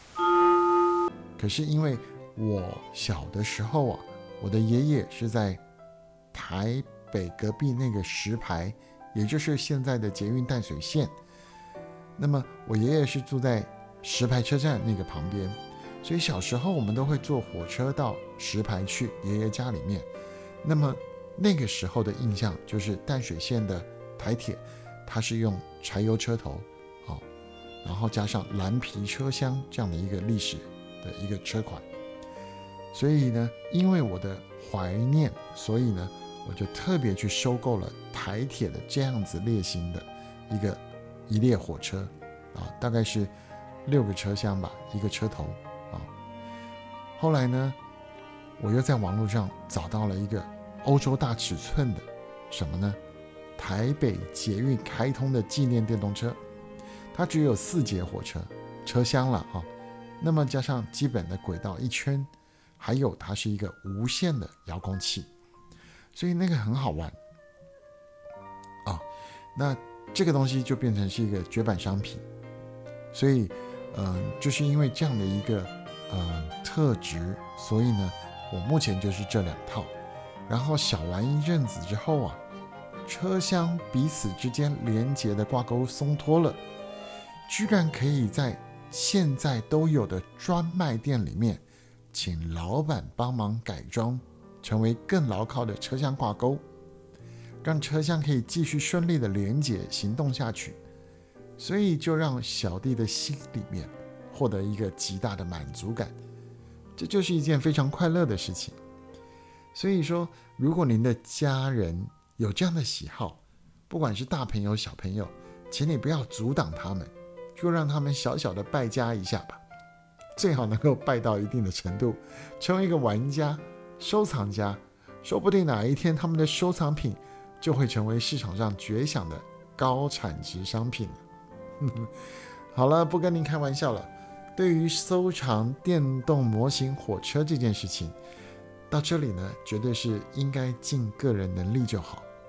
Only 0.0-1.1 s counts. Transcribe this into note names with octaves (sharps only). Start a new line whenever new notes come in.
F4 A5 D#6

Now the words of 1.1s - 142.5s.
可是因为我小的时候啊，我的爷爷是在台北隔壁那个石牌，也就是现在的捷运淡水线。那么我爷爷是住在石牌车站那个旁边，所以小时候我们都会坐火车到石牌去爷爷家里面。那么那个时候的印象就是淡水线的台铁，它是用柴油车头，好，然后加上蓝皮车厢这样的一个历史。的一个车款，所以呢，因为我的怀念，所以呢，我就特别去收购了台铁的这样子列型的一个一列火车，啊，大概是六个车厢吧，一个车头啊。后来呢，我又在网络上找到了一个欧洲大尺寸的什么呢？台北捷运开通的纪念电动车，它只有四节火车车厢了啊。那么加上基本的轨道一圈，还有它是一个无线的遥控器，所以那个很好玩啊。那这个东西就变成是一个绝版商品，所以，嗯，就是因为这样的一个嗯特质，所以呢，我目前就是这两套。然后小玩一阵子之后啊，车厢彼此之间连接的挂钩松脱了，居然可以在。现在都有的专卖店里面，请老板帮忙改装，成为更牢靠的车厢挂钩，让车厢可以继续顺利的连接行动下去。所以就让小弟的心里面获得一个极大的满足感，这就是一件非常快乐的事情。所以说，如果您的家人有这样的喜好，不管是大朋友小朋友，请你不要阻挡他们。就让他们小小的败家一下吧，最好能够败到一定的程度，成为一个玩家、收藏家，说不定哪一天他们的收藏品就会成为市场上绝响的高产值商品了。好了，不跟您开玩笑了。对于收藏电动模型火车这件事情，到这里呢，绝对是应该尽个人能力就好。